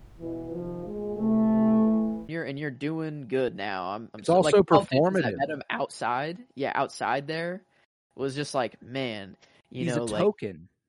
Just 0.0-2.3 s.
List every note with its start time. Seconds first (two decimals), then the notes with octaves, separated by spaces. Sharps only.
0.19 B2 E3
0.51 C3 D#3 F3
0.84 A#2 G#3
1.16 C3 E3 A3
1.48 C3 E3
1.81 A2 E3